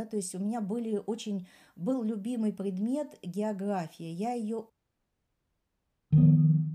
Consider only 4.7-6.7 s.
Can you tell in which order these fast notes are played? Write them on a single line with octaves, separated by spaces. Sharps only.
D#3 F3 B3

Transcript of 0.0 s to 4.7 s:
то есть у меня были очень, был любимый предмет география. Я ее